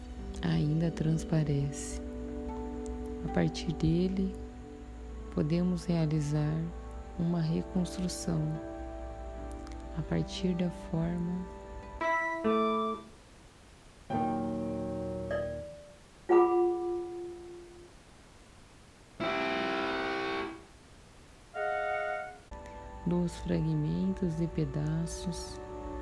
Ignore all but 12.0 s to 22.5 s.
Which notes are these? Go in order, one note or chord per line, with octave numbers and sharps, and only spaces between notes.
E4 B6
A3 D6
D#2 A#2 D#3 F#3 G5
D5
F4 G#4 F#5 B5 D6
E4 G4
G#4 D#5 F5 F#5